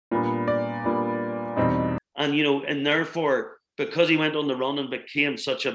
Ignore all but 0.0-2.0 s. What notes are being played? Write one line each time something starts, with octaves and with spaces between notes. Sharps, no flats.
A#2 G3 B3 D4
D5
A#2 G3 B3 D4
E2 B2 G3 C4 D#4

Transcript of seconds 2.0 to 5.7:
And, you know, and therefore, because he went on the run and became such a